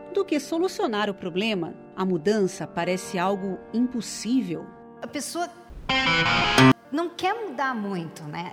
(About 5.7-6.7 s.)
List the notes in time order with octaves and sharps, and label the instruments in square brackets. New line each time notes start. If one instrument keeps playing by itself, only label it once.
[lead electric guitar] C4
E3
A#2 F3
F4 G#4
[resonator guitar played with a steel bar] C3